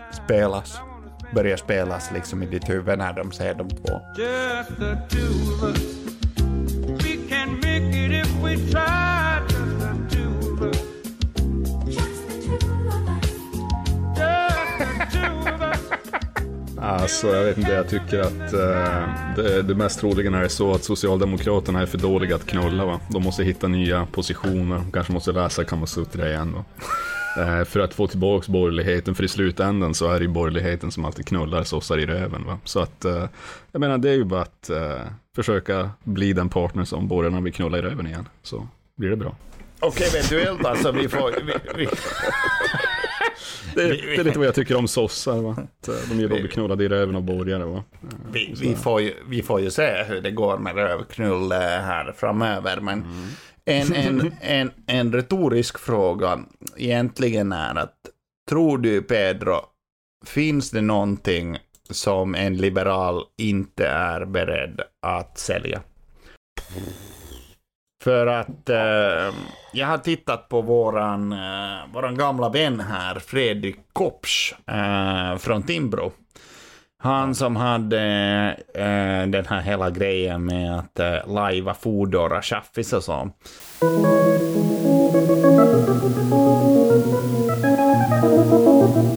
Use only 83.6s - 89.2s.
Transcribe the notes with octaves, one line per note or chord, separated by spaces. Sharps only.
E3 B4
G#3
C#5
E3
E3
E3
G#3
E3
C#4
E3
E3 C#5
E3 C#5
C#4 C#5
A#3 E5
B2 G#4
B2 G4
B2 G4
B2 G#4
C#4 G#4
B2 G#4
C#4
A#3
B2 A#4
B2
B4
B2
A#3
A#2 E5
C#4 G#5
C#4 G#5
G#5
A#2
G5
A#2 D#5
A#3 E4
D#4
A#2 E4
A#3 E4
C#4 E4
A#2 G4
A#2 E4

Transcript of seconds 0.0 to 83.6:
spelas, börjar spelas liksom i ditt huvud när de ser de två. Just the two of us. We can make it if we try. Alltså, jag vet inte, jag tycker att eh, det, det mest troligen är så att Socialdemokraterna är för dåliga att knulla. Va? De måste hitta nya positioner, de kanske måste läsa Kamasutra igen. Va? Eh, för att få tillbaka borgerligheten, för i slutändan så är det ju borgerligheten som alltid knullar sossar i röven. Va? Så att, eh, jag menar, det är ju bara att eh, försöka bli den partner som borgarna vill knulla i röven igen. Så blir det bra. Och eventuellt alltså, vi får... Vi, vi, det, det är lite vad jag tycker om sossar. Va? Att, eh, de gillar att bli knullade i röven av borgare. Va? vi, vi, får ju, vi får ju se hur det går med rövknull eh, här framöver, men en, en, en, en retorisk fråga egentligen är att tror du Pedro, finns det någonting som en liberal inte är beredd att sälja? För att eh, jag har tittat på våran, eh, våran gamla vän här, Fredrik Kopsch eh, från Timbro. Han som hade eh, den här hela grejen med att eh, lajva Foodora chaffis och så.